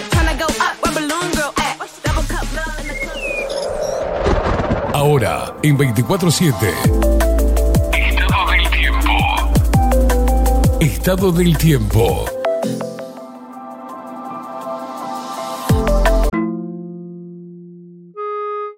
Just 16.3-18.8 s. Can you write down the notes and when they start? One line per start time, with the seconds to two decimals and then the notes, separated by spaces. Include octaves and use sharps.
16.33 F3 A3 E4
18.16 G#4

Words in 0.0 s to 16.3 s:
Tryna go up where balloon girl at. Double cup love in the club. Ahora, en 24-7, Estado del tiempo. Estado del Tiempo.